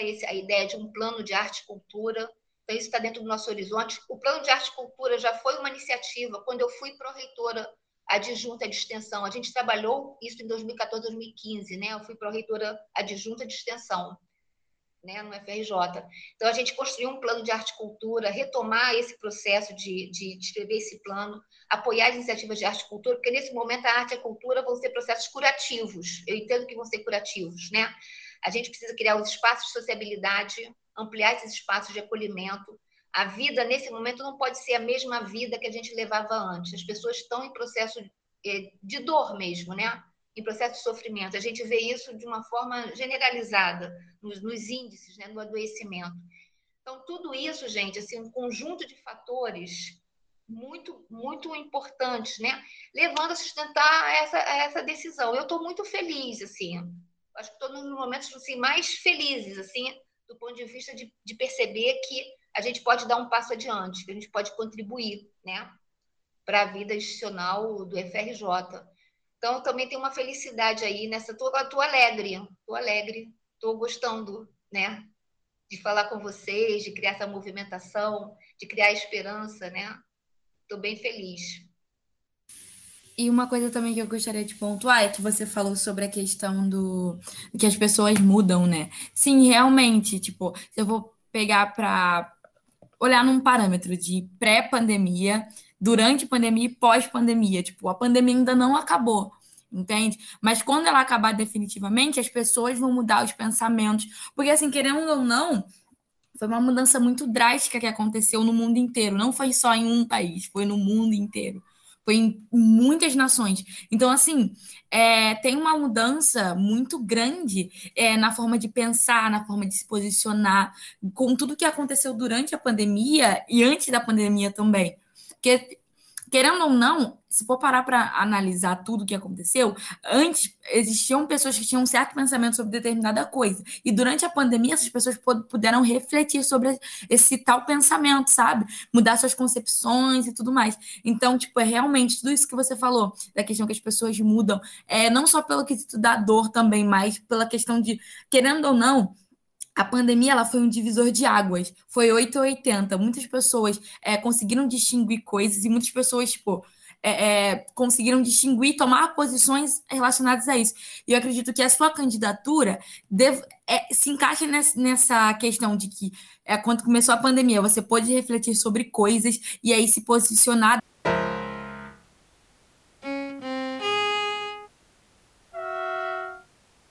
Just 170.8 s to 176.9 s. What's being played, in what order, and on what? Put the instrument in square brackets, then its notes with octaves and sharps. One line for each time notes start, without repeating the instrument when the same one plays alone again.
[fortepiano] C#2 F3 A#4 E5
[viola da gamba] C#4
C4
G#4
[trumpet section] F#4 E5 F5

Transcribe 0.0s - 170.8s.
esse, a ideia de um plano de arte e cultura. Então, isso está dentro do nosso horizonte. O plano de arte e cultura já foi uma iniciativa. Quando eu fui pró-reitora adjunta de extensão, a gente trabalhou isso em 2014, 2015, né? Eu fui pró-reitora adjunta de extensão né, no FRJ. Então, a gente construiu um plano de arte e cultura, retomar esse processo de, de, de escrever esse plano, apoiar as iniciativas de arte e cultura, porque nesse momento a arte e a cultura vão ser processos curativos. Eu entendo que vão ser curativos, né? A gente precisa criar os espaços de sociabilidade, ampliar esses espaços de acolhimento. A vida, nesse momento, não pode ser a mesma vida que a gente levava antes. As pessoas estão em processo eh, de dor mesmo, né? em processo de sofrimento. A gente vê isso de uma forma generalizada nos, nos índices né, do adoecimento. Então, tudo isso, gente, assim, um conjunto de fatores muito, muito importantes, né? Levando a sustentar essa, essa decisão. Eu estou muito feliz, assim. Acho que estou nos momentos assim, mais felizes, assim, do ponto de vista de, de perceber que a gente pode dar um passo adiante, que a gente pode contribuir, né? Para a vida institucional do FRJ. Então, também tem uma felicidade aí nessa. Tô, tô alegre, tô alegre, tô gostando, né? De falar com vocês, de criar essa movimentação, de criar esperança, né? Tô bem feliz. E uma coisa também que eu gostaria de pontuar é que você falou sobre a questão do que as pessoas mudam, né? Sim, realmente, tipo, eu vou pegar para olhar num parâmetro de pré-pandemia, durante pandemia e pós-pandemia. Tipo, a pandemia ainda não acabou, entende? Mas quando ela acabar definitivamente, as pessoas vão mudar os pensamentos. Porque, assim, querendo ou não, foi uma mudança muito drástica que aconteceu no mundo inteiro. Não foi só em um país, foi no mundo inteiro. Foi em muitas nações. Então, assim, é, tem uma mudança muito grande é, na forma de pensar, na forma de se posicionar, com tudo que aconteceu durante a pandemia e antes da pandemia também. Porque, querendo ou não, se for parar para analisar tudo o que aconteceu, antes existiam pessoas que tinham um certo pensamento sobre determinada coisa. E durante a pandemia, essas pessoas puderam refletir sobre esse tal pensamento, sabe? Mudar suas concepções e tudo mais. Então, tipo, é realmente tudo isso que você falou, da questão que as pessoas mudam, é não só pelo quesito da dor também, mas pela questão de, querendo ou não, a pandemia ela foi um divisor de águas. Foi 8 ou 80. Muitas pessoas é, conseguiram distinguir coisas e muitas pessoas, tipo, é, é, conseguiram distinguir, tomar posições relacionadas a isso. E eu acredito que a sua candidatura deve, é, se encaixa nessa, nessa, questão de que é, quando começou a pandemia, você pôde refletir sobre coisas e aí se posicionar